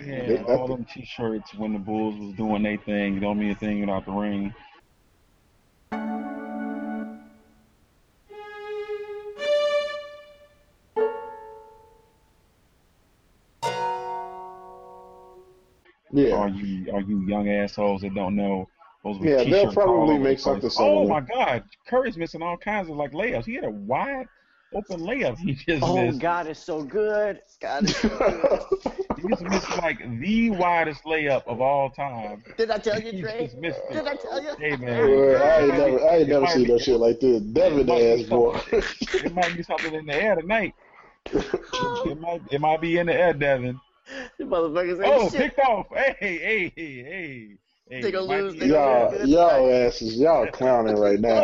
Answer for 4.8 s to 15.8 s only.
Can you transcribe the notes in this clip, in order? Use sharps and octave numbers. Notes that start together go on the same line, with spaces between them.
A3 C#4 D4 F#5
G#4
D5
A4 A#4 C#5
F#3 B4 F5 A#5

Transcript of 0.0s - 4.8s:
had They- all them T-shirts when the Bulls was doing their thing. Don't mean a thing without the ring.